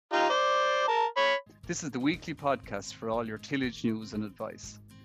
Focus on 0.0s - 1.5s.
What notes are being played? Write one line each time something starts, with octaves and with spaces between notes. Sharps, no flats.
D#4 F4 G4
C5 D5
A#4 A5
C#5 B5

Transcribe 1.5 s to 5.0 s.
This is the weekly podcast for all your tillage news and advice.